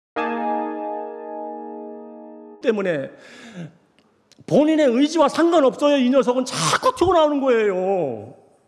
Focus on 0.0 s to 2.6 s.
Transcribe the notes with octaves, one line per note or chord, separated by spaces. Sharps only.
A#3 D#4 G#4 G#5 A5